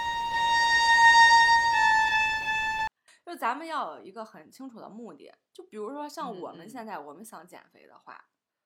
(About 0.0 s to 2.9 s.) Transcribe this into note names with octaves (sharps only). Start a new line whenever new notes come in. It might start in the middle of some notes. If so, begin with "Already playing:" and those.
Already playing: A#5
A#5
A5
A5
A5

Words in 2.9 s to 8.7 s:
就咱们要有一个很清楚的目的，就比如说像嗯我们嗯现在我们想减肥的话，